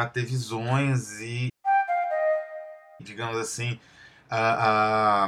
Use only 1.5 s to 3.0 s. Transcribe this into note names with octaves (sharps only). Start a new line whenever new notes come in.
G5
F5
D#5